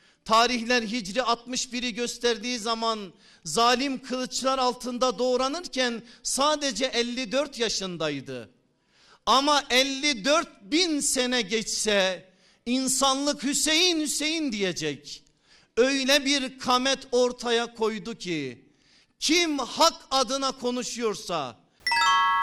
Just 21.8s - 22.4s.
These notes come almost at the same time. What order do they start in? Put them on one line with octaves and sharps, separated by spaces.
B6 A#5 G#6 E6 C#6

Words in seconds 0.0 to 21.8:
Tarihler Hicri 61'i gösterdiği zaman zalim kılıçlar altında doğranırken sadece 54 yaşındaydı. Ama 54 bin sene geçse insanlık Hüseyin Hüseyin diyecek. Öyle bir kamet ortaya koydu ki kim hak adına konuşuyorsa,